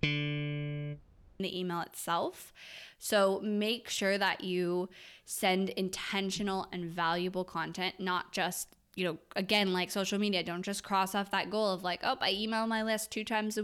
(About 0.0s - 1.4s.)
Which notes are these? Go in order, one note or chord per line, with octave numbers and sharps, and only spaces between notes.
D3